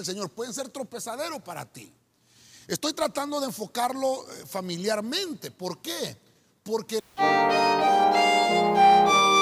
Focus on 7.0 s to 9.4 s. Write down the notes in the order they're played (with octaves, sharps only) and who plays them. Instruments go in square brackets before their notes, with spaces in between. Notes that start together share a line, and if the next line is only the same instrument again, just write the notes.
[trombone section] D#2 D3 G3 A#3 D#4 [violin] G4
[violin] D#5
[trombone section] G#2 G3 A#3 [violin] G5
[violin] F5
[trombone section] A#2 F3 G#3
[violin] G5
[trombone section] D#2 D#3 G3 [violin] D6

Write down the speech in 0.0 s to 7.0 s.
el Señor, pueden ser tropezaderos para ti. Estoy tratando de enfocarlo familiarmente. ¿Por qué? Porque